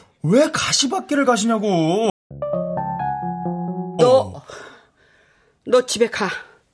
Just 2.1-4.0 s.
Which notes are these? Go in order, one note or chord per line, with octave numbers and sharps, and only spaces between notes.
C#2
D5
F3 C#5 D#5
C#2 G5 A5
C#2 F#5 G#5
F3
F3
F#3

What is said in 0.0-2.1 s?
왜 가시밭길을 가시냐고.